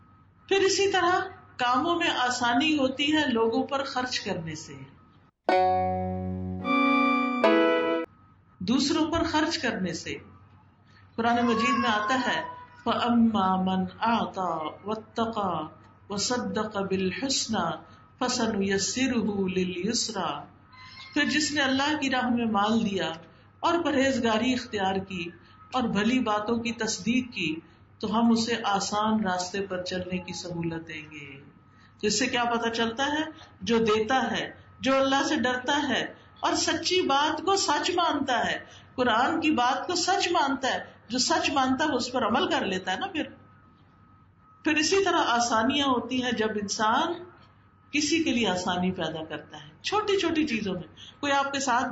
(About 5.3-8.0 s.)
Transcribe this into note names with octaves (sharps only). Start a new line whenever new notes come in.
F#2 F#3 F#4
B3 C#4 D6
A3 E4 G#4 B4 B5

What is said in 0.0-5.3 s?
پھر اسی طرح کاموں میں آسانی ہوتی ہے لوگوں پر خرچ کرنے سے،